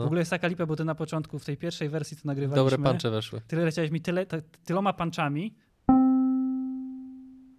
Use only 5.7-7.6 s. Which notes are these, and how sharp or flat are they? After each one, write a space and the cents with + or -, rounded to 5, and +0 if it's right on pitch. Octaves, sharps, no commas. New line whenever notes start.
C4 -5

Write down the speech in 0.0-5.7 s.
ogóle jest taka lipa, bo ty na początku, w tej pierwszej wersji, co nagrywaliśmy, Dobre pancze weszły. tyle leciałeś mi tyle, t- tyloma panczami,